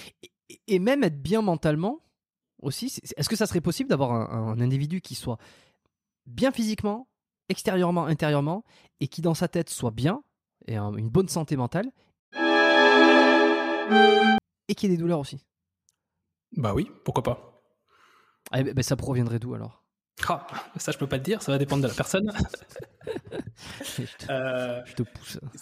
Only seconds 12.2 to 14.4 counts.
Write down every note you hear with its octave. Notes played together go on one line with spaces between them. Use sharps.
C4 E4 G#4 D5 G#5 A5
A3 G#4 G5